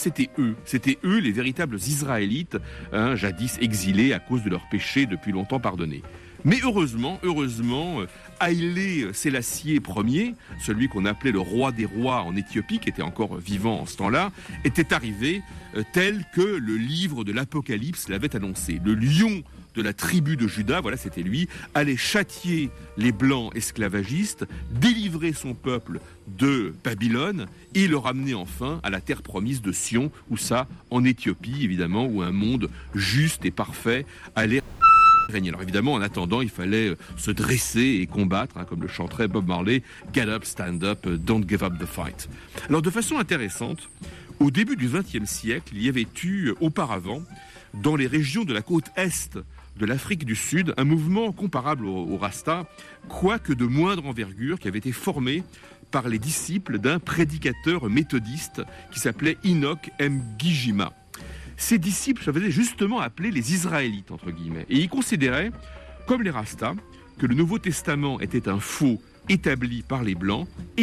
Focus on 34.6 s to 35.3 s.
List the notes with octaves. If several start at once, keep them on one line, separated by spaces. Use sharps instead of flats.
E6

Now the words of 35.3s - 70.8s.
régner. Alors évidemment, en attendant, il fallait euh, se dresser et combattre, hein, comme le chanterait Bob Marley, Get up, stand up, don't give up the fight. Alors de façon intéressante, au début du XXe siècle, il y avait eu auparavant, dans les régions de la côte est de l'Afrique du Sud, un mouvement comparable au, au Rasta, quoique de moindre envergure, qui avait été formé par les disciples d'un prédicateur méthodiste qui s'appelait Enoch M. Gijima. Ces disciples se faisaient justement appeler les Israélites, entre guillemets, et ils considéraient, comme les Rastas, que le Nouveau Testament était un faux établi par les Blancs, et